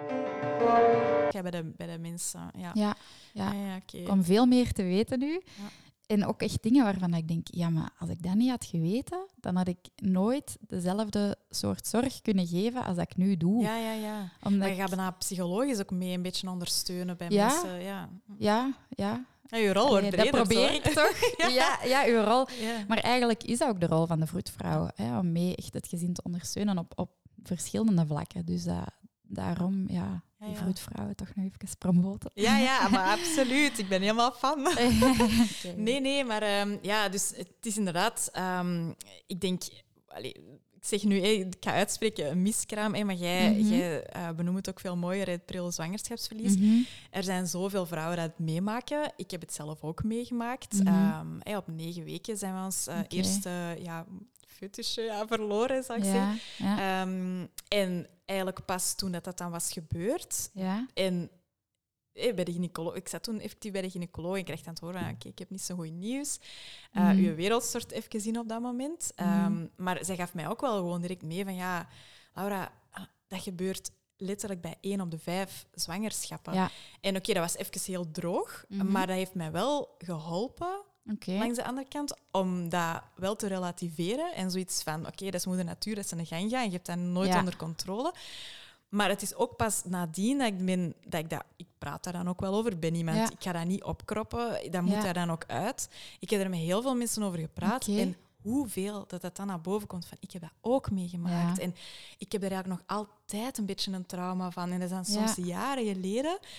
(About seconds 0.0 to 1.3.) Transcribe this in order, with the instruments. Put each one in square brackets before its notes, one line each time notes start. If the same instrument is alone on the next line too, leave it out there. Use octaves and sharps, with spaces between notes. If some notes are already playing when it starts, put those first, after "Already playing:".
Already playing: [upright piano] D3
C4
G3
D3
[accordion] A#3 [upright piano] C4
[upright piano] G2
D3
G3